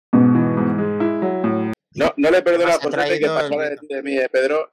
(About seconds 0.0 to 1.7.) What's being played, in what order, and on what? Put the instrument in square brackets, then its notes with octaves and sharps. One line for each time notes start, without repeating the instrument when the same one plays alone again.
[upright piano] G#2 [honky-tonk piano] B2
[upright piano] E3
G#2
G#3
E4
F#3
A2